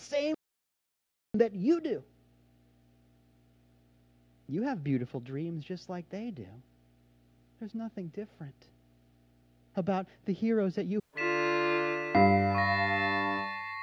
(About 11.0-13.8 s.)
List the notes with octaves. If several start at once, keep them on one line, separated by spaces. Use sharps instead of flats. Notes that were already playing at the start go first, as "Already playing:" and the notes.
D3 F4 B6 E7
G2 F5 C7
A5 C#6 A#6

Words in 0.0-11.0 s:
same that you do. You have beautiful dreams just like they do. There's nothing different about the heroes that you